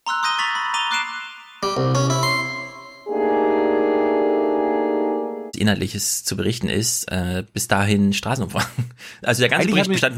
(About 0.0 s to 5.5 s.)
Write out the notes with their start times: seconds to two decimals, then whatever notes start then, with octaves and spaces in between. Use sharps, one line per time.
0.06 A#5 C6 E6 F#6
0.23 C6 D#6 G6 A#6 D#7 G7
0.38 C#6 A6 B6 F7 F#7
0.55 B5
0.74 A#5 D6 D#7 F7 G7
0.91 D6 F#6 C7 D7 E7
1.63 G3
1.77 C2
1.95 C#4
2.10 E4
2.23 C6
3.08 A3 A#3 D4 D#4 G4 G#4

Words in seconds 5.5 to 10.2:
Inhaltliches zu berichten ist. Äh, bis dahin Straßenumfragen. Also der ganze Eigentlich Bericht hat bestand